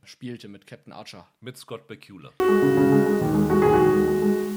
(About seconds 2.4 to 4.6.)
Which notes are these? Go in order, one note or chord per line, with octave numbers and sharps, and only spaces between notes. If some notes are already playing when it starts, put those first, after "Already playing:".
Already playing: F#4
G#3
C#3
C#3
G#3
G#3
D#2
G#3
G#3 F#4
D#2 G#4
D#2 F#4
G#3
G#3
G#3